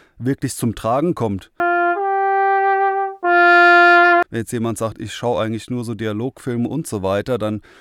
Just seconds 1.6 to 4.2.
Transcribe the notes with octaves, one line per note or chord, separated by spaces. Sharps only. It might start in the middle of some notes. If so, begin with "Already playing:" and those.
Already playing: F4
G4
F4